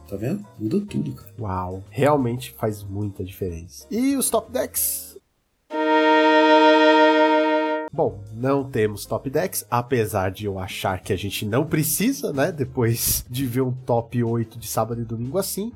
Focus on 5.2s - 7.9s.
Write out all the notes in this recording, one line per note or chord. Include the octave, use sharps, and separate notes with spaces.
D#4 A#4